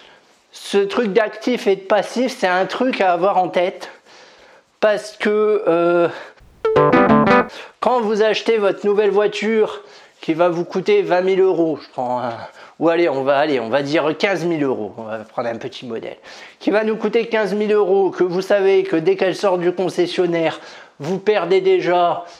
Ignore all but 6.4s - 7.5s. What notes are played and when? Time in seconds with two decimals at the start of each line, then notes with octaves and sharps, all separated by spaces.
6.65 A4
6.76 D3 G4 B4
6.93 G3 B3 C4 E4
7.09 D3 A3 C4
7.27 G3 B3